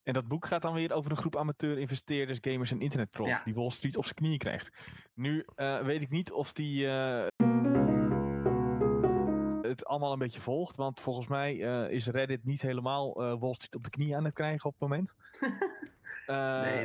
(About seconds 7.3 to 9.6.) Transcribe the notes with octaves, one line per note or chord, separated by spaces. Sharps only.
B2 A#3
C#4
C#2
D#4
C#2
B2 F#4
C#2 G#4
F#4
C#2
D#4